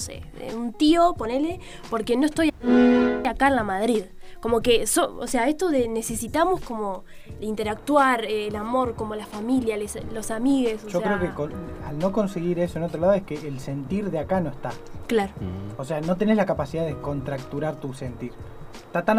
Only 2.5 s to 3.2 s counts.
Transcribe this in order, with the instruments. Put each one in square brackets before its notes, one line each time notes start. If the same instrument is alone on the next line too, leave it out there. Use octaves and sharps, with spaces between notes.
[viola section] G#3 B3 F4 B4